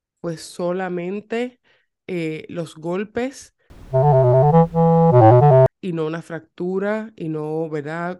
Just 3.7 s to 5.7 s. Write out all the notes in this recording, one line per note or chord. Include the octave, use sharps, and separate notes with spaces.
C3
D3
C3
B2
C3
D3
E3
E3
B2
A2
B2
D3
C3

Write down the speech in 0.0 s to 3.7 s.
pues solamente eh, los golpes